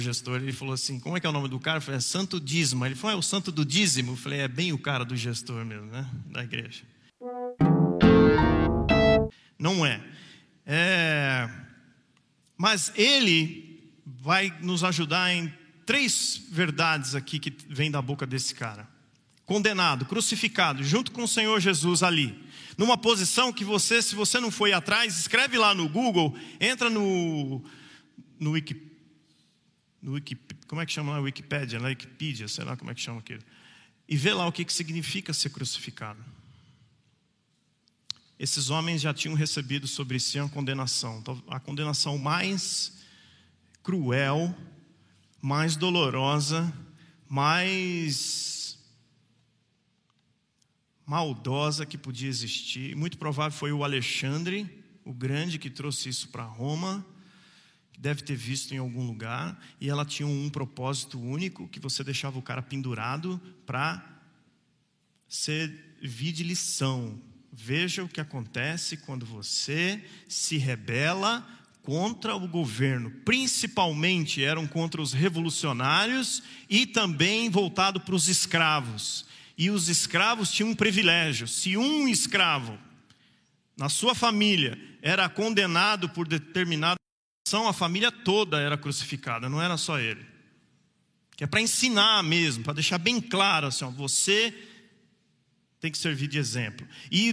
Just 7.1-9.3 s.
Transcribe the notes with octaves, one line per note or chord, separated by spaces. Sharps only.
B3
F2 D#3 E3 F#3 C#4
G#1 F2 A#2 D#3 F3 A3 C4 A4
G1 D2 C#3 E3 A#3 F4 A#5
G2 C#3 A3 E5